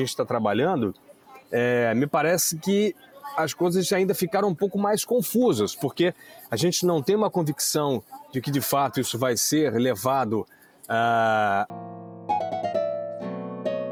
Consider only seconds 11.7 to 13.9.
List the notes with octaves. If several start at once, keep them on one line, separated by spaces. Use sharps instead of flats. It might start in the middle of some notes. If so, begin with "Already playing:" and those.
Already playing: A2 F3 A#3 F5 G5
F#5 G#5
E5 F#5
E5 F#5
D#5 F5
D5 E5
B2 F#3 A3 C4
C#5 D#5